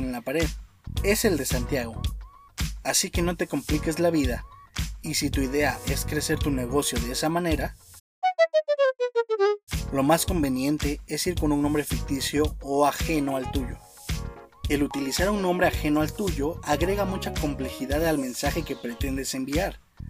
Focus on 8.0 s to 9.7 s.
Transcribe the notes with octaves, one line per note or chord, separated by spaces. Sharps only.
F#5
E5
D#5
D5
C#5
C5
B4
A#4
A4
G4
G#4